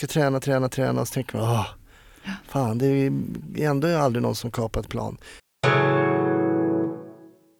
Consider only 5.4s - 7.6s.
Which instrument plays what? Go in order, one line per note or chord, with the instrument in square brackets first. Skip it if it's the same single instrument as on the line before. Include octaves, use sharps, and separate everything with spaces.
[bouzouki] A2 C#3 E3 F#3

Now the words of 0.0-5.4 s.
ska träna, träna, träna och så tänker man, ah, fan det är ändå aldrig någon som kapar ett plan.